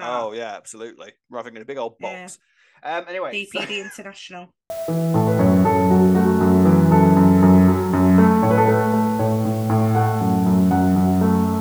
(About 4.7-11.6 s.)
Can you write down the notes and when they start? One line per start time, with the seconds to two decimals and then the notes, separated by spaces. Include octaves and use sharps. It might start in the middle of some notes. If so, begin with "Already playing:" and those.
Already playing: E5
4.88 E3
5.14 A2 A4
5.27 B4
5.39 F#2 C#5
5.64 F#2 A4
5.90 F#2 F#4
6.15 A3 F#4
6.41 F#2
6.65 E3
6.91 F#2 A4
7.16 F#2
7.42 F#2
7.68 F#3
7.93 F#2
8.18 A3
8.43 A2 C#5
8.51 B4
8.58 A4
8.66 A3 B4
8.93 A3
9.19 A2 C#5
9.45 A2
9.70 A2
9.95 A3 F#5
10.21 F#2
10.46 F#2
10.71 F#2 F#5
10.96 F#2
11.21 A3